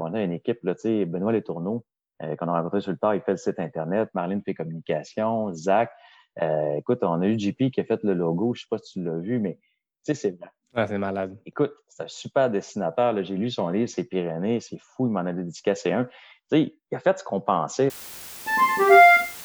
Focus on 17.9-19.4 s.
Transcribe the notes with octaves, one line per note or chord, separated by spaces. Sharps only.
A5
C6
A5
G4
F5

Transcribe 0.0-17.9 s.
On a une équipe, là, tu sais, Benoît Les Tourneaux, euh, qu'on a rencontré sur le tard, il fait le site Internet, Marlène fait communication, Zach. Euh, écoute, on a eu JP qui a fait le logo, je sais pas si tu l'as vu, mais tu sais, c'est Ah, c'est malade. Écoute, c'est un super dessinateur. là. J'ai lu son livre, c'est Pyrénées, c'est fou, il m'en a dédicacé un. sais, il a fait ce qu'on pensait.